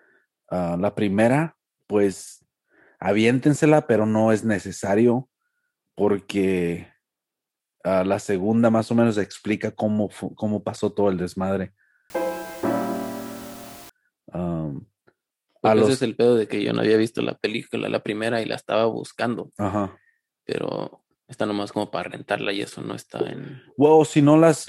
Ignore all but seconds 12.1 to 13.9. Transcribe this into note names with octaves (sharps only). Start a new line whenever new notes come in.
E4 C5 G#5
A#2 G3 C#4 E4 E5